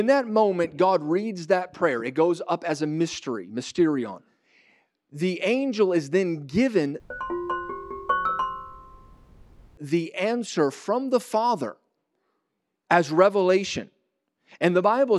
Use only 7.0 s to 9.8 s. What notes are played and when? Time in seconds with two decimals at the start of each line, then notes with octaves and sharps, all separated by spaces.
7.10 C5
7.21 C6
7.30 F4
7.50 C5 C6
7.69 G4
7.90 G4
8.09 C5 C#6
8.25 C5 E6
8.39 C6